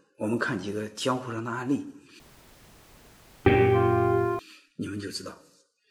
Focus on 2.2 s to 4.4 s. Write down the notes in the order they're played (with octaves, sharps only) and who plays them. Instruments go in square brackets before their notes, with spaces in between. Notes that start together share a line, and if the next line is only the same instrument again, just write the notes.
[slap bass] F#2 A#2 [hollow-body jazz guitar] G4
[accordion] F4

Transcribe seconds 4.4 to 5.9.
你们就知道，